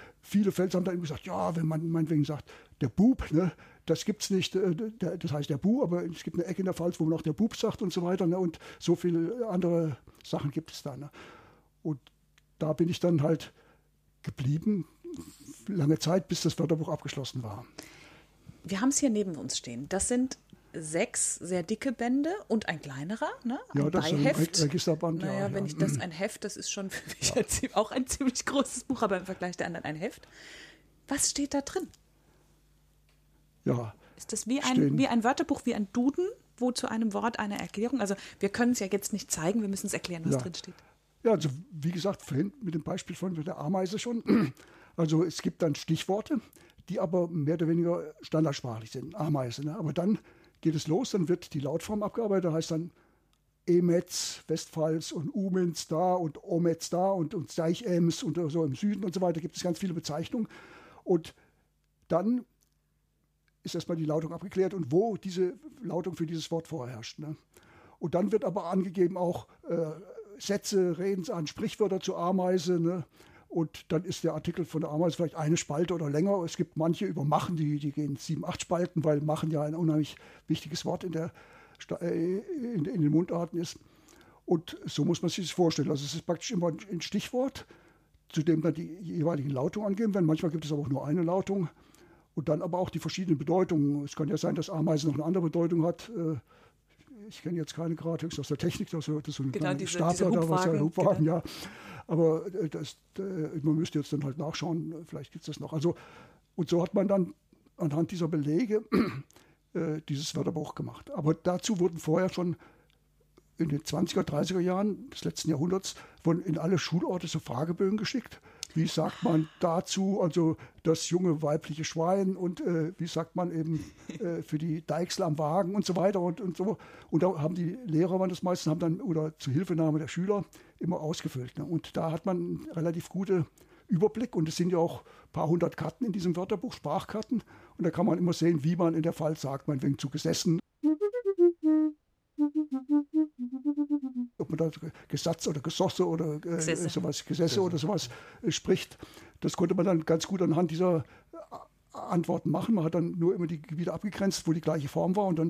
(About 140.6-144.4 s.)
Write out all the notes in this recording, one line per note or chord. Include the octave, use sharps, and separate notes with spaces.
D4
D#4
G#4
B4
G4
F4
D#4
D4
D#4
C4
D4
D#4
B3
C4
D4
D4
D4
C4
B3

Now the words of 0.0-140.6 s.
Viele Pfälzer haben dann gesagt, ja, wenn man meinetwegen sagt, der Bub, ne, das gibt's nicht, äh, das heißt der Bu, aber es gibt eine Ecke in der Pfalz, wo man auch der Bub sagt und so weiter. Ne, und so viele andere Sachen gibt es da. Ne. Und da bin ich dann halt geblieben, lange Zeit, bis das Wörterbuch abgeschlossen war. Wir haben es hier neben uns stehen. Das sind sechs sehr dicke Bände und ein kleinerer, ne? Ein Ja, das ist ein Beiheft. Re- Registerband, Naja, ja, wenn ja. ich das ein Heft, das ist schon für mich ein, zie- auch ein ziemlich großes Buch, aber im Vergleich der anderen ein Heft. Was steht da drin? Ja, Ist das wie ein, Stehen. wie ein Wörterbuch, wie ein Duden, wo zu einem Wort eine Erklärung? Also wir können es ja jetzt nicht zeigen, wir müssen es erklären, was Ja. drin steht. Ja, also wie gesagt, vorhin mit dem Beispiel von der Ameise schon. Also es gibt dann Stichworte, die aber mehr oder weniger standardsprachlich sind. Ameise. Ne? Aber dann geht es los, dann wird die Lautform abgearbeitet, da heißt dann Emetz, Westpfalz und Umens da und Ometz da und, und Seichems und so im Süden und so weiter gibt es ganz viele Bezeichnungen. Und dann ist erstmal die Lautung abgeklärt und wo diese Lautung für dieses Wort vorherrscht. Ne? Und dann wird aber angegeben auch äh, Sätze, Redensarten, Sprichwörter zur Ameise. Ne? Und dann ist der Artikel von der Ameise vielleicht eine Spalte oder länger. Es gibt manche über Machen, die, die gehen sieben, acht Spalten, weil Machen ja ein unheimlich wichtiges Wort in, der, äh, in, in den Mundarten ist. Und so muss man sich das vorstellen. Also es ist praktisch immer ein Stichwort, zu dem dann die jeweiligen Lautungen angegeben werden. Manchmal gibt es aber auch nur eine Lautung. Und dann aber auch die verschiedenen Bedeutungen. Es kann ja sein, dass Ameise noch eine andere Bedeutung hat. Ich kenne jetzt keine gerade, höchstens aus der Technik, das ist so ein Genau, diese- Stapler, da was ja Hubwagen, genau. ja. Aber äh, das, äh, man müsste jetzt dann halt nachschauen, vielleicht gibt es das noch. Also, und so hat man dann anhand dieser Belege äh, dieses Wörterbuch gemacht. Aber dazu wurden vorher schon in den 20er, 30er Jahren des letzten Jahrhunderts wurden in alle Schulorte so Fragebögen geschickt. Wie sagt man dazu, also das junge weibliche Schwein und äh, wie sagt man eben äh, für die Deichsel am Wagen und so weiter und, und so. Und da haben die Lehrer, waren das meistens, haben dann oder zur Hilfenahme der Schüler immer ausgefüllt. Ne? Und da hat man relativ gute Überblick und es sind ja auch ein paar hundert Karten in diesem Wörterbuch, Sprachkarten. Und da kann man immer sehen, wie man in der Fall sagt, meinetwegen zu gesessen,